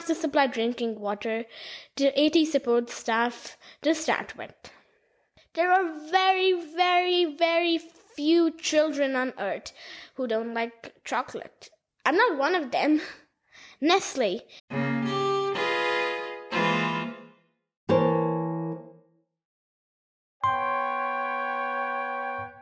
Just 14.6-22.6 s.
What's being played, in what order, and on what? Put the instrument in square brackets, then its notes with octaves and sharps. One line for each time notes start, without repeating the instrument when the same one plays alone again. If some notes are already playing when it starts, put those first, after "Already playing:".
[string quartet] C#3 A#3
G4
F4 G#4 B4 D#5
E3 G#3 A#3 F4 B4 C5
[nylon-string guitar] E3 A#3 A#4 C5 C#5 A5
[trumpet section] B3 C#5 G5 [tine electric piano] C6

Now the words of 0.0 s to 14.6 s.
to supply drinking water to 80 support staff to start with. There are very, very, very few children on earth who don't like chocolate. I'm not one of them. Nestle,